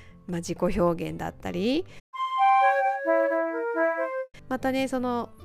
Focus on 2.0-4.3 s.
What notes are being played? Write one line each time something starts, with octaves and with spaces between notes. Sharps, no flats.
C6
G5
C#5
C#5
E4
E4
A#4
E4
C5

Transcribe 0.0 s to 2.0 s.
まあ、自己表現だったり